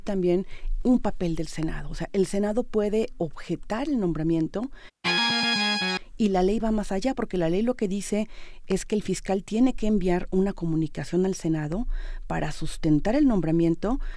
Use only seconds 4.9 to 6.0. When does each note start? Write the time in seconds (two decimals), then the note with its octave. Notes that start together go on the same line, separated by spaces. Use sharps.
5.05 F3 G#5
5.18 A#3
5.30 A#3
5.43 A#3
5.56 G#3
5.82 F#3